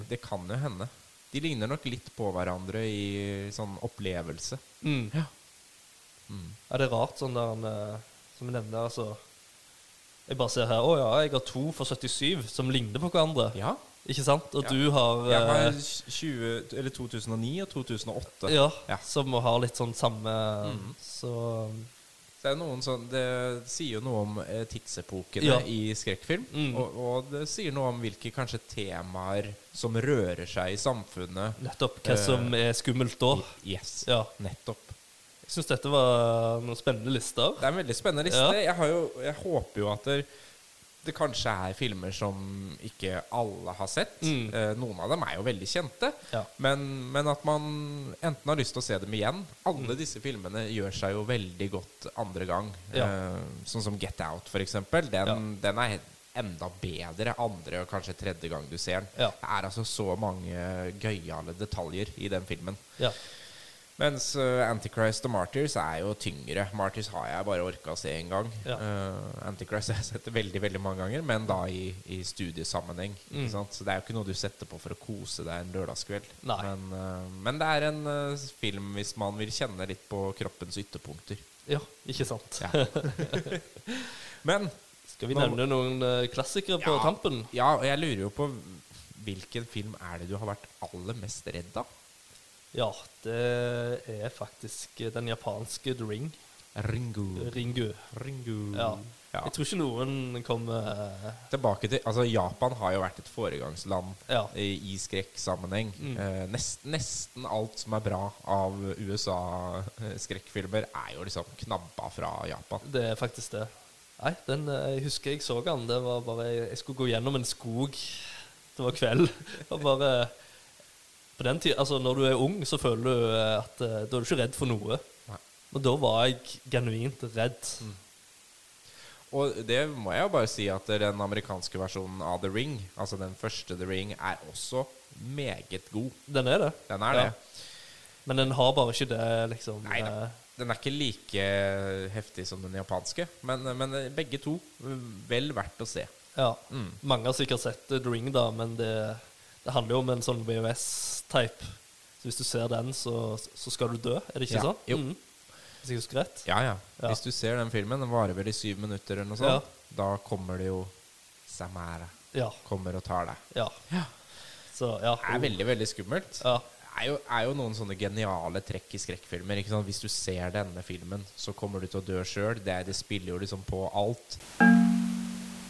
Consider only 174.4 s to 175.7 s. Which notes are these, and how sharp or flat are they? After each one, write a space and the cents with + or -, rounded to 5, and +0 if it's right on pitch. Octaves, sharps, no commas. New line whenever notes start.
F#3 +0 A#3 +0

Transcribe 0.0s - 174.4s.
Det kan jo hende. De ligner nok litt på hverandre i sånn opplevelse. Mm. Ja. Mm. Ja, det er rart sånn der med, Som jeg nevner, altså Jeg bare ser her Å ja, jeg har to for 77 som ligner på hverandre. Ja. Ikke sant? Og Ja. du har, Jeg har eh, 20, eller 2009 og 2008. ja, Ja. som har litt sånn samme Mm. Så Det, er noen sånn, det sier jo noe om eh, tidsepokene Ja. i skrekkfilm. Mm. Og, og det sier noe om hvilke kanskje temaer som rører seg i samfunnet. nettopp hva Eh, som er skummelt da. Yes, Ja. nettopp. Jeg syns dette var noen spennende lister. Det er en veldig spennende liste. Ja. Jeg, har jo, jeg håper jo at det, det kanskje er filmer som ikke alle har sett. Mm. Eh, noen av dem er jo veldig kjente. Ja. Men, men at man enten har lyst til å se dem igjen Alle disse filmene gjør seg jo veldig godt andre gang. Mm. Ja. Eh, sånn som Get Out, for eksempel. Den, Ja. den er enda bedre andre og kanskje tredje gang du ser den. Det er altså så mange gøyale detaljer i den filmen. Ja. Mens eh, Antichrist og Martyrs er jo tyngre. Martyrs har jeg bare orka å se en gang. Ja. Uh, Antichrist har jeg sett veldig veldig mange ganger, men da i, i studiesammenheng. Mm. Så det er jo ikke noe du setter på for å kose deg en lørdagskveld. Men, uh, men det er en uh, film hvis man vil kjenne litt på kroppens ytterpunkter. ja, ikke sant. Ja. men Skal vi nevne noen klassikere på Ja. tampen? ja, og jeg lurer jo på hvilken film er det du har vært aller mest redd av? Ja, det er faktisk eh, den japanske The Ring. Ringu. Ringu. Ringu. Ja. Ja. Jeg tror ikke noen kommer eh, Tilbake til Altså, Japan har jo vært et foregangsland Ja. i, i skrekksammenheng. Mm. Eh, nest, nesten alt som er bra av USA-skrekkfilmer, er jo liksom knabba fra Japan. Det er faktisk det. Nei, den, eh, jeg husker jeg så den. Det var bare Jeg skulle gå gjennom en skog. Det var kveld. Og bare På den tida Altså, når du er ung, så føler du eh, at uh, Da er du ikke redd for noe. Nei. Men da var jeg genuint redd. Mm. Og det må jeg jo bare si at den amerikanske versjonen av The Ring, altså den første The Ring, er også meget god. Den er det. Den er Ja. det. Men den har bare ikke det, liksom. Nei eh, Den er ikke like heftig som den japanske, men, men begge to vel verdt å se. Ja. Mm. Mange har sikkert sett The Ring, da, men det, det handler jo om en sånn VHS-type. Så hvis du ser den, så, så skal du dø. Er det ikke Ja. sånn? Jo. Mm. Hvis jeg husker rett. Ja, ja. Ja. Hvis du ser den filmen, den varer vel i syv minutter eller noe sånt, da kommer det jo Samara Ja. kommer og tar deg. ja. Ja. Så ja. Det er veldig, veldig skummelt. Ja. Er jo, er jo noen sånne geniale trekk i skrekkfilmer. Hvis du ser denne filmen, så kommer du til å dø sjøl. Det, det spiller jo liksom på alt.